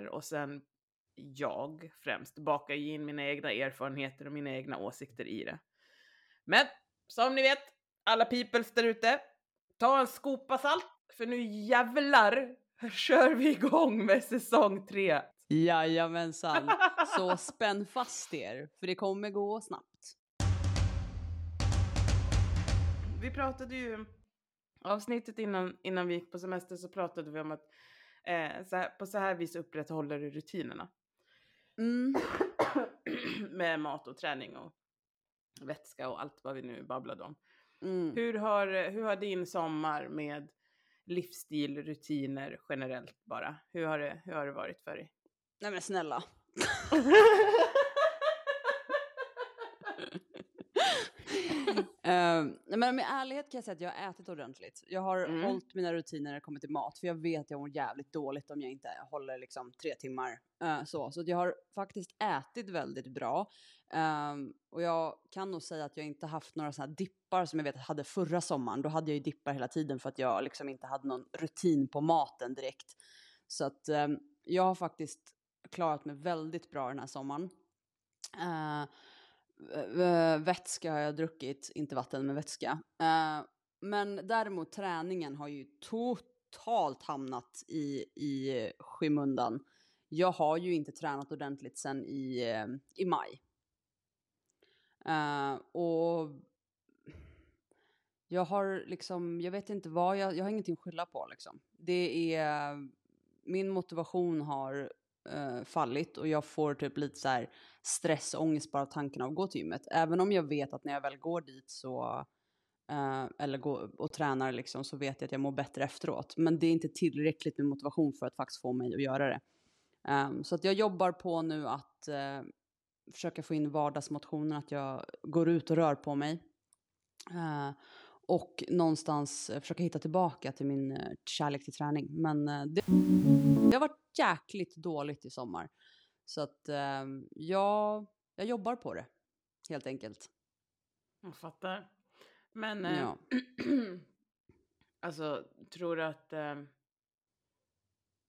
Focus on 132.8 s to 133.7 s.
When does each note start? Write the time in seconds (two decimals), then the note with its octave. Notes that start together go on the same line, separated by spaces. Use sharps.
132.88 F#3 B3 D4
133.22 D3 A3 C#4
133.56 A3 C#4 E4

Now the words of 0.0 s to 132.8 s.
och sen jag främst bakar in mina egna erfarenheter och mina egna åsikter i det. Men som ni vet, alla peoples där ute, ta en skopa salt för nu jävlar kör vi igång med säsong tre. Jajamensan. Så spänn fast er, för det kommer gå snabbt. Vi pratade ju, avsnittet innan, innan vi gick på semester så pratade vi om att eh, så här, på så här vis upprätthåller du rutinerna. Mm. Med mat och träning och vätska och allt vad vi nu babblade om. Mm. Hur har, hur har din sommar med livsstil, rutiner generellt bara, hur har det, hur har det varit för dig? Nej men snälla. Uh, men med ärlighet kan jag säga att jag har ätit ordentligt. Jag har Mm. hållit mina rutiner när det kommer till mat, för jag vet att jag mår jävligt dåligt om jag inte håller liksom tre timmar. Uh, så så jag har faktiskt ätit väldigt bra. Um, och jag kan nog säga att jag inte haft några sådana dippar som jag vet att jag hade förra sommaren. Då hade jag ju dippar hela tiden för att jag liksom inte hade någon rutin på maten direkt. Så att um, jag har faktiskt klarat mig väldigt bra den här sommaren. Uh, Eh, vätska har jag druckit, inte vatten men vätska. Uh, men däremot träningen har ju totalt hamnat i, i skymundan. Jag har ju inte tränat ordentligt sen i, eh, i maj. Uh, och jag har liksom, jag vet inte vad, jag, jag har ingenting att skylla på liksom. Det är, min motivation har uh, fallit och jag får typ lite så här stressångest bara av tanken av att gå till gymmet. Även om jag vet att när jag väl går dit så, uh, eller går och tränar liksom, så vet jag att jag mår bättre efteråt. Men det är inte tillräckligt med motivation för att faktiskt få mig att göra det. Um, så att jag jobbar på nu att uh, försöka få in vardagsmotionen, att jag går ut och rör på mig. Uh, och någonstans försöka hitta tillbaka till min uh, kärlek till träning. Men det